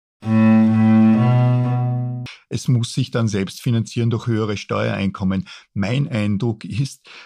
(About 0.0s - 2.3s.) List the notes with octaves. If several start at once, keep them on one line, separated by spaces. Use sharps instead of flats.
A2
A2
B2